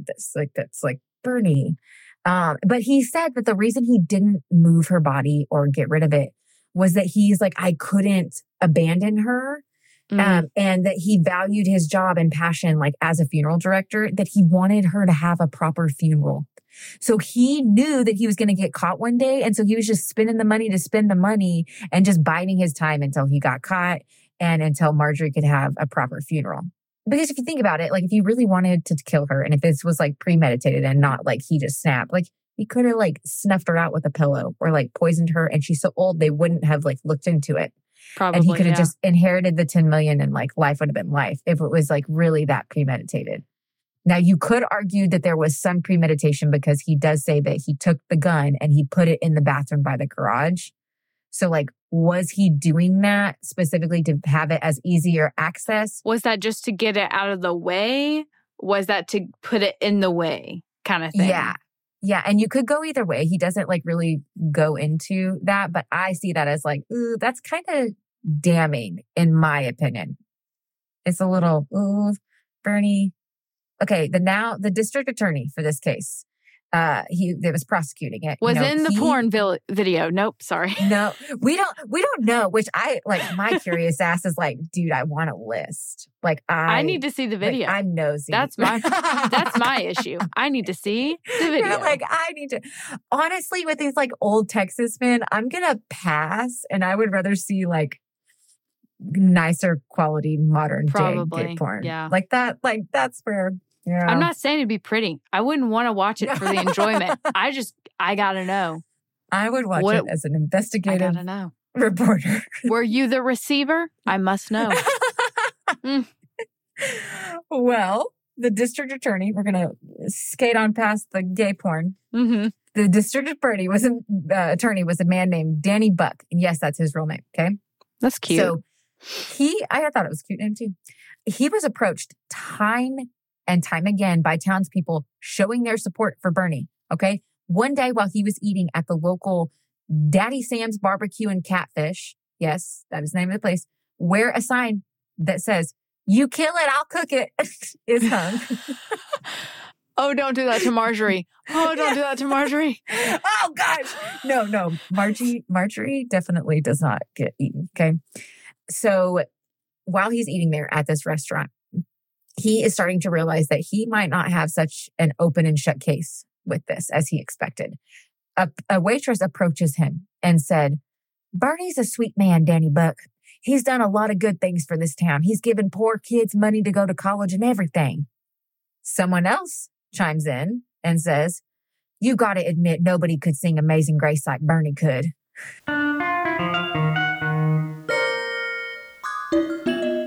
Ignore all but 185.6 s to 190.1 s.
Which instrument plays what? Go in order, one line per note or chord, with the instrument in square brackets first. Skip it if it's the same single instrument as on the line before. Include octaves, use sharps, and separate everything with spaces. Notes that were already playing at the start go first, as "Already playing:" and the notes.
[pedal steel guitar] D4
F4
E4
F3
F5
D#3
F#5
D#3
[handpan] A#4 C5 D5 [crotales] F6 A#6 C#7
[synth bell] C6 D6 D#6 F#6 G#6
E4 D5
F6
B3 F4 E5 G#6 E7 F#7
D#5